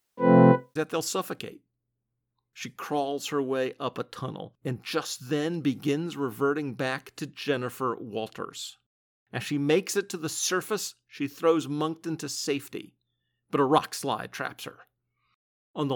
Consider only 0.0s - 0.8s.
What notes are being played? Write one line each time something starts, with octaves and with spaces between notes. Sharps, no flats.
C3 F3 A3 C4 B4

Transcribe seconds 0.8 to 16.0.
that they'll suffocate. She crawls her way up a tunnel and just then begins reverting back to Jennifer Walters. As she makes it to the surface, she throws Monkton to safety, but a rock slide traps her on the